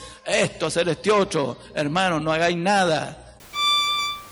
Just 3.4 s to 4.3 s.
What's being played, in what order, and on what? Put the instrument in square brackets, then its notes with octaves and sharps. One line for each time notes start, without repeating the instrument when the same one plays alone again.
[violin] D6